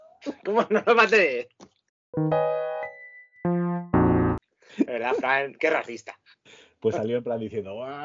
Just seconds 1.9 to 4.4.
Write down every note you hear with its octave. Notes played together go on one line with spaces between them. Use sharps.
D#3 B4
B4 C#5 D#5 G5 G#5
B6
F3
A#1 F2 D#4 F#4